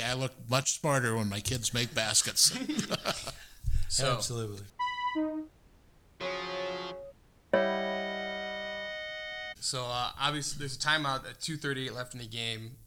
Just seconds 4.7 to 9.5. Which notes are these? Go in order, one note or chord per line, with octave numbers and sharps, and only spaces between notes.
B5
D#4
C#3 F3 F#3 C#5 D#6
G3 E4 C#5 D#5 F#5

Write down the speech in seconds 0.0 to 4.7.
I look much smarter when my kids make baskets. So, Absolutely.